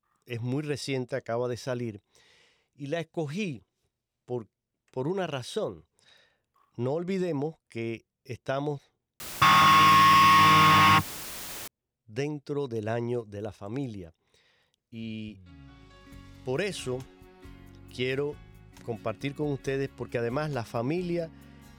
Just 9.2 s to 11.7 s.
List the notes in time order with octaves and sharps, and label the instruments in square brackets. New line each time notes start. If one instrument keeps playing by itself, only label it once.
[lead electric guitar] G2 D#3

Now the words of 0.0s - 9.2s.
es muy reciente, acaba de salir. Y la escogí por, por una razón. No olvidemos que estamos